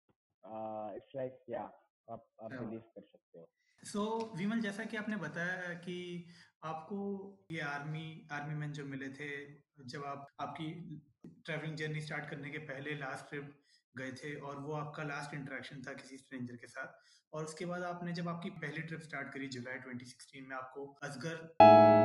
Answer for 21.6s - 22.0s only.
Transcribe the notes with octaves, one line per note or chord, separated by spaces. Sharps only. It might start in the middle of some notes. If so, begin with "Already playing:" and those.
Already playing: A2 G#3 D#4 E5 F#5 G#5